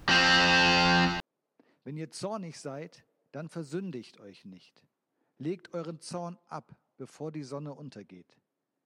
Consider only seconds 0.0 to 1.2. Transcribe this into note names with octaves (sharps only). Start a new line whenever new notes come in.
F3 C4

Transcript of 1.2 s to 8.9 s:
Wenn ihr zornig seid, dann versündigt euch nicht. Legt euren Zorn ab, bevor die Sonne untergeht.